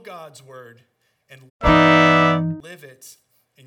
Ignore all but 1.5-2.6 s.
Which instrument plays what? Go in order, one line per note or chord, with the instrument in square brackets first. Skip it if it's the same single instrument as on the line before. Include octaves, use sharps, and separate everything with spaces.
[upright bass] G2 E3 [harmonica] B3 D5 [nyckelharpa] D#4 [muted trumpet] E5